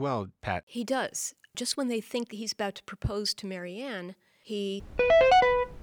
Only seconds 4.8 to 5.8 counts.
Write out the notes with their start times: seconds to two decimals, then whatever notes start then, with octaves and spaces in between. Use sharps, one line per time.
4.99 B4
5.10 E5
5.21 C5
5.31 F#5
5.42 B4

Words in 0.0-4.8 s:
well, Pat. He does. Just when they think that he's about to propose to Marianne, he